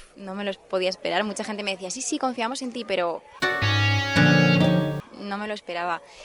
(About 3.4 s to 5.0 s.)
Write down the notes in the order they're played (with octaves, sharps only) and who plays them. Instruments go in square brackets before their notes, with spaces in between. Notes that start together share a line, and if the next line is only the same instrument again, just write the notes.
[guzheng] F#4 A4 D5
[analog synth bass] G#2 [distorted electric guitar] C#4
[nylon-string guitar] A#2 [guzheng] D3 F#3 [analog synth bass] F3
[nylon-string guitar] D#4 C#5 [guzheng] G4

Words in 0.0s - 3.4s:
no me lo podía esperar. Mucha gente me decía, sí, sí, confiamos en ti, pero